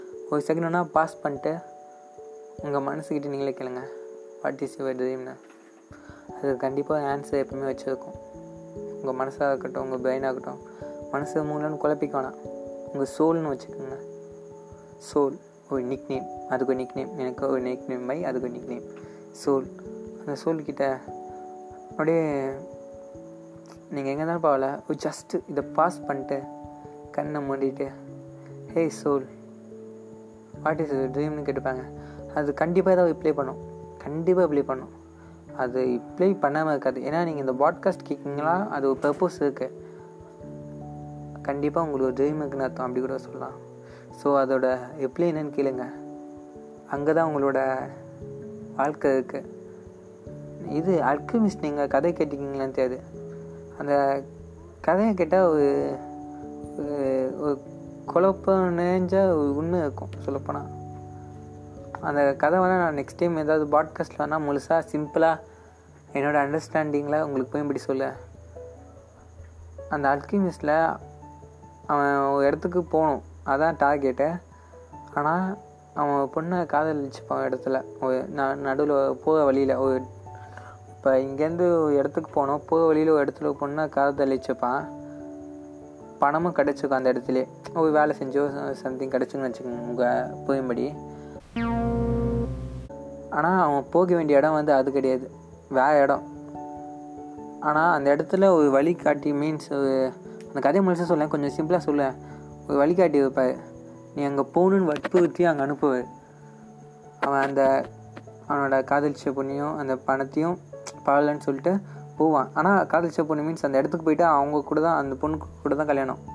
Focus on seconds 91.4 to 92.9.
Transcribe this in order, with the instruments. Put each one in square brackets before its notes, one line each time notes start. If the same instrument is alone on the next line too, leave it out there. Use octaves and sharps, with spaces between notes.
[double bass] B1 C3 [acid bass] A#3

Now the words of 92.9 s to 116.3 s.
ஆனால் அவன் போக வேண்டிய இடம் வந்து அது கிடையாது. வேறு இடம். ஆனால் அந்த இடத்துல ஒரு வழிகாட்டி மீன்ஸ் அந்த கதை முழுசாக சொல்லேன். கொஞ்சம் சிம்பிளாக சொல்ல. ஒரு வழிகாட்டி வைப்பார். நீ அங்கே போகணுன்னு வற்புறுத்தி அங்கே அனுப்புவார். அவன் அந்த அவனோட காதலிச்ச பொண்ணையும் அந்த பணத்தையும் பாடலன்னு சொல்லிட்டு போவான். ஆனால் காதலிச்ச பொண்ணு மீன்ஸ் அந்த இடத்துக்கு போயிட்டு அவங்க கூட தான் அந்த பொண்ணு கூட தான் கல்யாணம்.